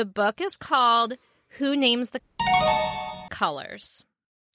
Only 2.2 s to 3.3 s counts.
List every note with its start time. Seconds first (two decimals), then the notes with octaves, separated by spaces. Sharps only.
2.40 A#5
2.47 F#5
2.54 C#6
2.61 D#5
2.68 A5